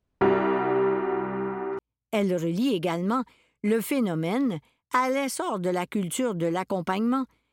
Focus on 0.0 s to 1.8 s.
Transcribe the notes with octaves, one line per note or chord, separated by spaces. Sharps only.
C2 G3 F#4